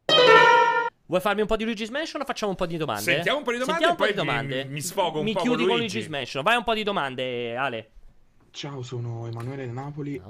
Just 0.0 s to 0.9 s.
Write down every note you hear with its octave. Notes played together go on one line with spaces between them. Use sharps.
D#5
B4
A4
A#4